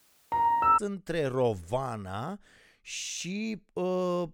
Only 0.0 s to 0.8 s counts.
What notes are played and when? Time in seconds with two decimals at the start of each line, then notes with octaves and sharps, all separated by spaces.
0.32 A#5
0.62 E6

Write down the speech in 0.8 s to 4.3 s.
între Rovana și uh,